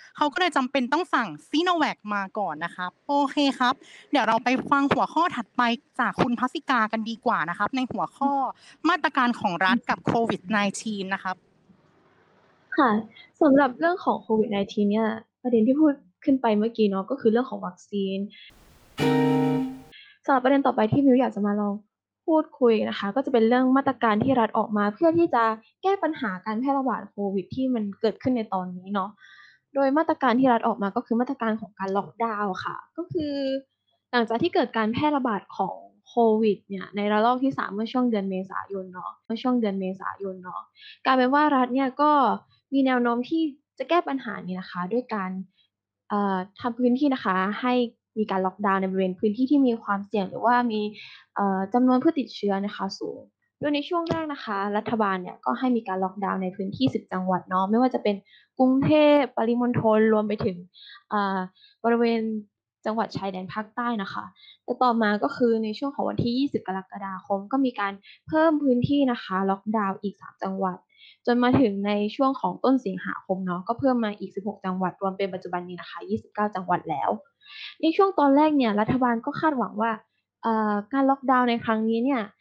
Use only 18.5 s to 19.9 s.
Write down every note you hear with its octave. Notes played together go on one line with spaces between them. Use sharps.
D3 C4 D#4 A#4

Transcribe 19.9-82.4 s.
สำหรับประเด็นต่อไปที่มิวอยากจะมาลองพูดคุยนะคะ ก็จะเป็นเรื่องมาตรการที่รัฐออกมา เพื่อที่จะแก้ปัญหาการแพร่ระบาดโควิด ที่มันเกิดขึ้นในตอนนี้เนาะโดยมาตรการที่รัฐออกมาก็คือมาตรการของการล็อกดาวน์ค่ะ ก็คือหลังจากที่เกิดการแพร่ระบาดของโคโควิดเนี่ยในระลอกที่สามเมื่อช่วงเดือนเมษายนเนาะเมื่อช่วงเดือนเมษายนเนาะกลายเป็นว่ารัฐเนี่ยก็มีแนวโน้มที่จะแก้ปัญหานี้นะคะ ด้วยการทำพื้นที่นะคะให้มีการล็อกดาวน์ในบริเวณพื้นที่ที่มีความเสี่ยง หรือว่ามีจำนวนผู้ติดเชื้อนะคะสูง โดยในช่วงแรกนะคะ รัฐบาลเนี่ยก็ให้มีการล็อกดาวน์ในพื้นที่ 10 จังหวัดเนาะไม่ว่าจะเป็น กรุงเทพปริมณฑลรวมไปถึงบริเวณจังหวัดชายแดนภาคใต้นะคะ แต่ต่อมาก็คือในช่วงของวันที่ 20 กรกฎาคม ก็มีการ เพิ่มพื้นที่นะคะ ล็อกดาวน์อีก 3 จังหวัด จนมาถึงในช่วงของต้นสิงหาคมเนาะก็เพิ่มมาอีก 16 จังหวัดรวมเป็นปัจจุบันนี้นะคะ 29 จังหวัดแล้ว ในช่วงตอนแรกเนี่ยรัฐบาลก็คาดหวังว่าการล็อกดาวน์ในครั้งนี้เนี่ย